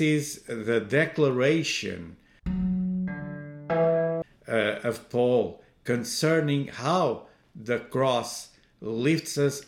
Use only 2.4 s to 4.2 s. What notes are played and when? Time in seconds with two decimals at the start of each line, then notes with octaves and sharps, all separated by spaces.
2.46 F#3
3.07 D3
3.70 E3